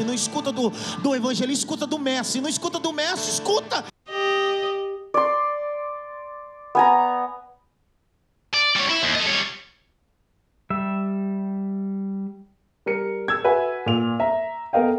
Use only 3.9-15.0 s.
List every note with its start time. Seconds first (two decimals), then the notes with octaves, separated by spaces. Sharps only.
4.09 G4 D#5
5.14 D5 C6
6.75 B3 G#5 A#5
8.54 D5
8.76 G3 C#5
8.90 E4
9.02 D#2
9.15 A4 D#5
9.27 G3 C#5
10.70 G3 E5
12.86 G3 A#4 C#7
13.28 E6 G#6
13.44 F#4 B4 E5 F#5 G#5
13.86 A#2 F7
14.20 E5 A#5
14.73 B3 A4 A#4 D#5 F5 G5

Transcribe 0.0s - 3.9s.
Se não escuta do, do evangelista, escuta do mestre. Se não escuta do mestre, escuta.